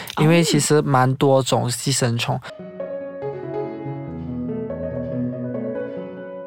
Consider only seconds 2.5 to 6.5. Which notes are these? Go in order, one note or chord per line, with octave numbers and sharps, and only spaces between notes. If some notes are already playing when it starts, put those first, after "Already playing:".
Already playing: D#5
F#3
C#4 C#5
C#4
C#3 G#4
F#4
C#3 E4
G#4
A3
C#3
E2
B2
A3 A4
E2 C#5
D#5
B2
C#5
B2
B2 D#5
B4
A3 C#5
C#4 B4
F#3
C#4